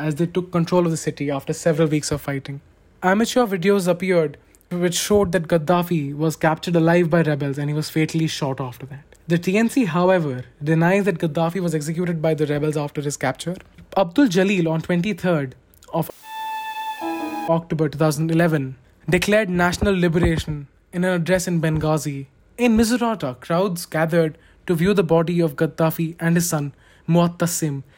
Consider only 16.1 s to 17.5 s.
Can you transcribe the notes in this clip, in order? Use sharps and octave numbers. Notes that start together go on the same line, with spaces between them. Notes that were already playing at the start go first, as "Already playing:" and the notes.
A5
E4 G#5
D#4